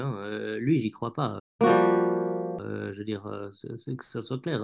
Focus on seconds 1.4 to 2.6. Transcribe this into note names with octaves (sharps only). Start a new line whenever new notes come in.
F3 G3 A#3 F#4